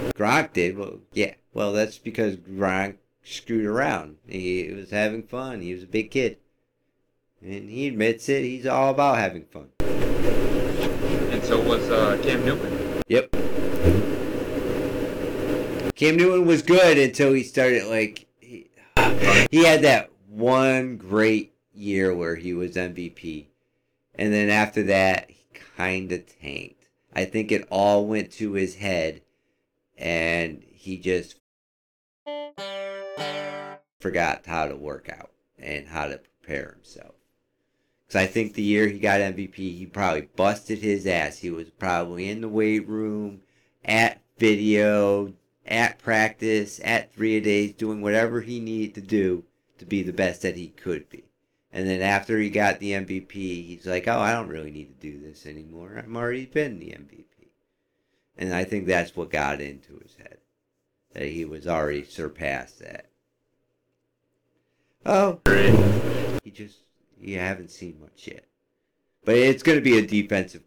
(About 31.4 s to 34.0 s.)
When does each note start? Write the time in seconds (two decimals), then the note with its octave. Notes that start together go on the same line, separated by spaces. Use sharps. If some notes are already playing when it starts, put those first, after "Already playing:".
32.27 D4
32.58 G3 D5
33.17 D3 G3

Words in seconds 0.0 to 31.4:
Gronk did. Well, yeah. Well, that's because Gronk screwed around. He was having fun. He was a big kid. And he admits it. He's all about having fun. And so was uh, Cam Newton. Yep. Cam Newton was good until he started like he, he had that one great year where he was MVP, and then after that he kind of tanked. I think it all went to his head, and he just